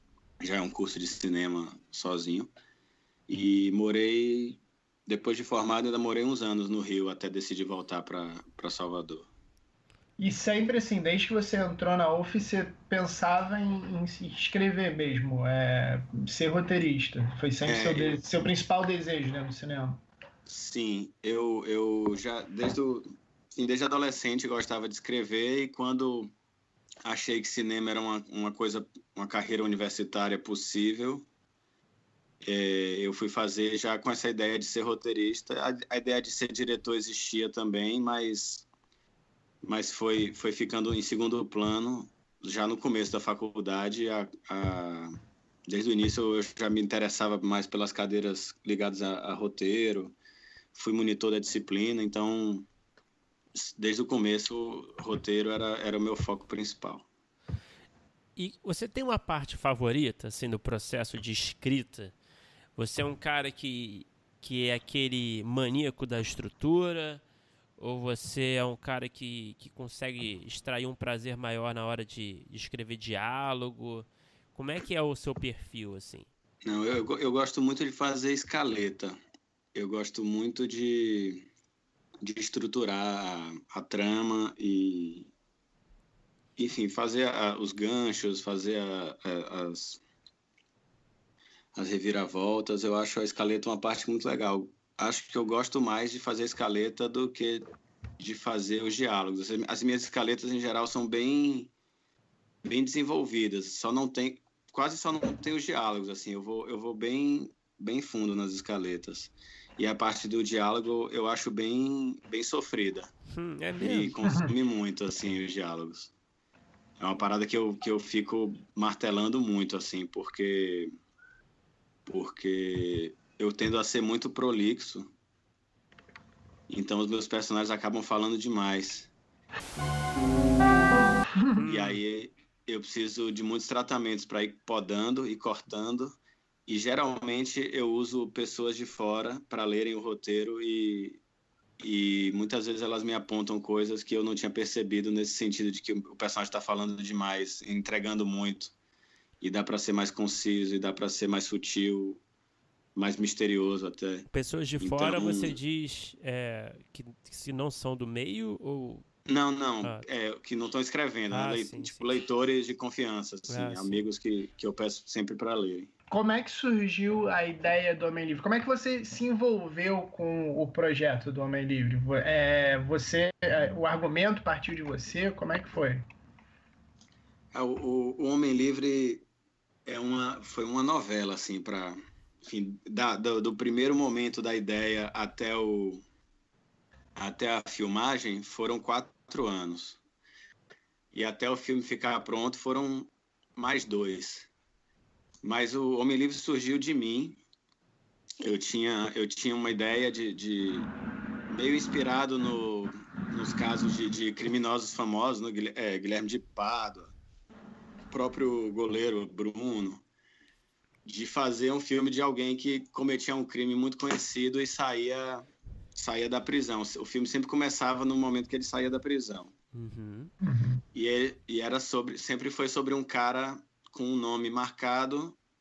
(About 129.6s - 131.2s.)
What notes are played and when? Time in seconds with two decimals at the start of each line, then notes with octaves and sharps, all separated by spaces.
129.77 D2 F#5 C6
130.16 A1 C3 C#4
130.60 A1 F3 G4 F#5 G5
130.90 G#3 B3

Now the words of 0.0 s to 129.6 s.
já é um curso de cinema sozinho. E morei, depois de formado, ainda morei uns anos no Rio, até decidir voltar para Salvador. E sempre assim, desde que você entrou na UF, você pensava em, em se escrever mesmo, é, ser roteirista. Foi sempre é, seu, de, seu principal desejo né, no cinema. Sim, eu, eu já, desde, o, assim, desde adolescente, gostava de escrever e quando achei que cinema era uma, uma coisa, uma carreira universitária possível, é, eu fui fazer já com essa ideia de ser roteirista. A, a, ideia de ser diretor existia também, mas, mas foi, foi ficando em segundo plano já no começo da faculdade. A, a, desde o início eu já me interessava mais pelas cadeiras ligadas a, a roteiro, fui monitor da disciplina, então desde o começo roteiro era, era o meu foco principal. E você tem uma parte favorita, assim, no processo de escrita? Você é um cara que, que é aquele maníaco da estrutura? Ou você é um cara que, que consegue extrair um prazer maior na hora de, de escrever diálogo? Como é que é o seu perfil, assim? Não, eu, eu gosto muito de fazer escaleta. Eu gosto muito de, de estruturar a, a trama e, enfim, fazer a, os ganchos, fazer a, as, as reviravoltas. Eu acho a escaleta uma parte muito legal. Acho que eu gosto mais de fazer escaleta do que de fazer os diálogos. As minhas escaletas em geral são bem bem desenvolvidas. Só não tem quase só não tem os diálogos assim. Eu vou eu vou bem bem fundo nas escaletas. E a parte do diálogo eu acho bem bem sofrida. Hum, é mesmo? E consome muito assim os diálogos. É uma parada que eu, que eu fico martelando muito assim, porque porque eu tendo a ser muito prolixo. Então os meus personagens acabam falando demais.